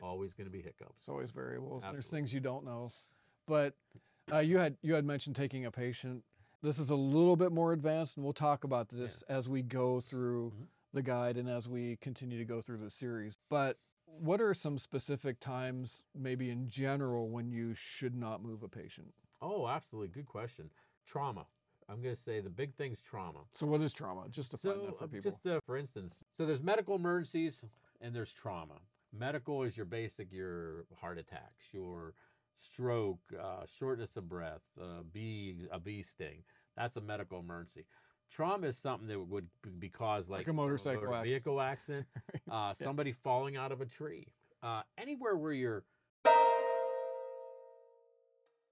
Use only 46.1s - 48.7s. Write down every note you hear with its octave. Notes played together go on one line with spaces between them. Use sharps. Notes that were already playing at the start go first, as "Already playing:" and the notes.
A#4 C5 D#5 E5 A#5